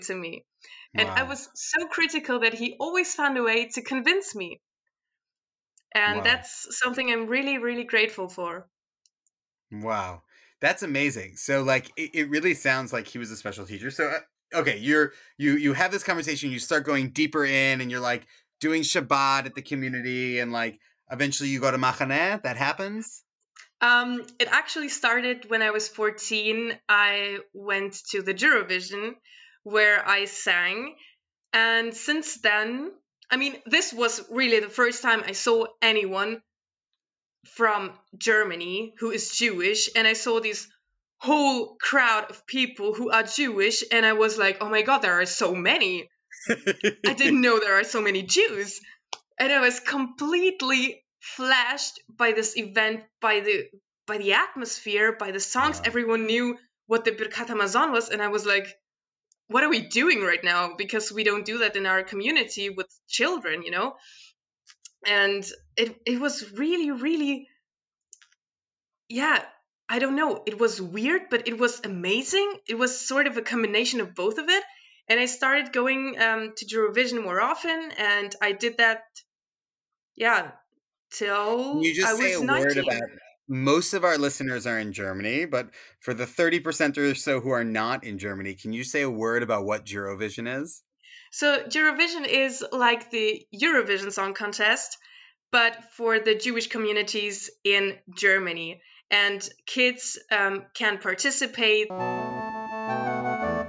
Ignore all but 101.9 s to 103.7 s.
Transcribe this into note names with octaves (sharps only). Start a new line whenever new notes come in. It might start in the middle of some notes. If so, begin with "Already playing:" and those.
Already playing: F#3
B2 A5
A3
A3
A3
A3
B2 G5
A3 F#5
A3 F#5
E2 D5